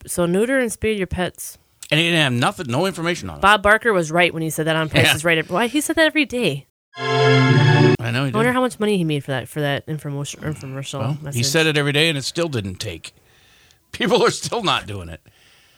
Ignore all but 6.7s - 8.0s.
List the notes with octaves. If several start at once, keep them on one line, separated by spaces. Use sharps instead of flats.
C3 A4 F5 C6 G#6
A#2 D3 F#4 A5 G#6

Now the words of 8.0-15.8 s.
I know he I wonder how much money he made for that for that infomercial infomercial well, message. he said it every day, and it still didn't take. People are still not doing it.